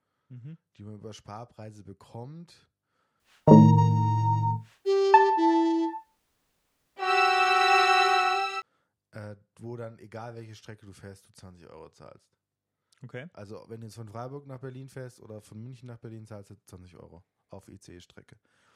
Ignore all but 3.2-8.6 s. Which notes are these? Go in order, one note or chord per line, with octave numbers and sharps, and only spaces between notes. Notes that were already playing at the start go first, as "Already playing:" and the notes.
A2 D#3 A#5
A#5
G4
A5
E4
F#4 G4 E6